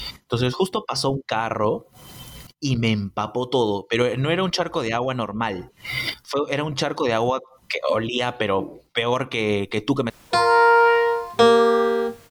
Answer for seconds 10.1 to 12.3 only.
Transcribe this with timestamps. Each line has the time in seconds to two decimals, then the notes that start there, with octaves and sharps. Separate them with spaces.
10.33 F4 A#4
11.39 A#3 G4